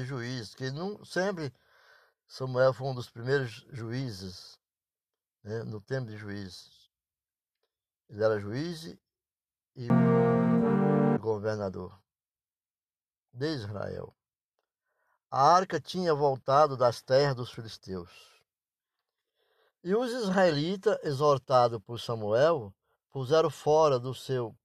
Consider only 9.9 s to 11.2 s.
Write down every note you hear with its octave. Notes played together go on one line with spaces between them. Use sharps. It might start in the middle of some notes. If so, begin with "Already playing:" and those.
Already playing: C3 F3 A#3
D3 G3 A#3